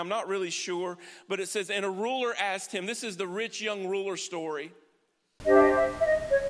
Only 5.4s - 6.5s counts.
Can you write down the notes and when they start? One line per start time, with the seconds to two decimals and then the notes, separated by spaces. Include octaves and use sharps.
5.46 D4 G4 C5 D#5
5.54 E5
5.63 D#5
5.76 E5
6.00 E5
6.06 D#5
6.30 C#5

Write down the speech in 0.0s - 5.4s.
I'm not really sure, but it says, And a ruler asked him, This is the rich young ruler story.